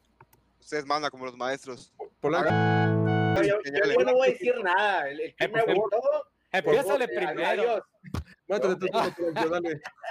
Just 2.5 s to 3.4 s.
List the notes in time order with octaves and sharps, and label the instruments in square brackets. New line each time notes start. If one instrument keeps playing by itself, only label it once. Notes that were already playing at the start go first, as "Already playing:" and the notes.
Already playing: [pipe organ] A2 E3 A3 F#5 G#5
F#5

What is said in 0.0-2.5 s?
Ustedes mandan como los maestros. Polanco.